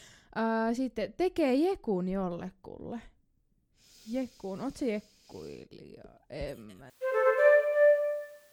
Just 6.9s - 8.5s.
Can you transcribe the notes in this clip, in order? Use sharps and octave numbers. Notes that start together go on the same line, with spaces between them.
C5
A4
C5
D5
D5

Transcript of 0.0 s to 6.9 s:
Uh, sitten tekee jekun jollekulle. Jekkuun, oot se jekkuilija? En mä.